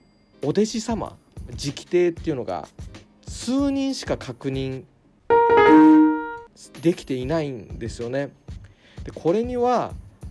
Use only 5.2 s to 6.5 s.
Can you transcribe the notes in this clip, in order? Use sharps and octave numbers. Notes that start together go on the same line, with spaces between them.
A#4
A#4
G#4
D#4 A#4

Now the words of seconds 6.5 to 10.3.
できていないんですよね。でこれには、